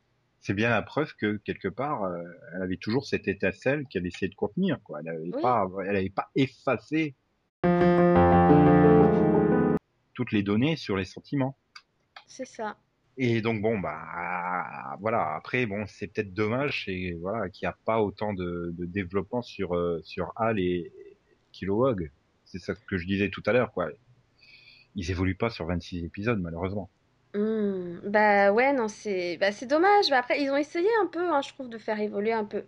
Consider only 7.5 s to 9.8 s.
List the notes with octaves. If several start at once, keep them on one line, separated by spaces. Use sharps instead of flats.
F3
F3
F3
F2
F2
D3
F3
A3
G#3
D#3
G#3
B3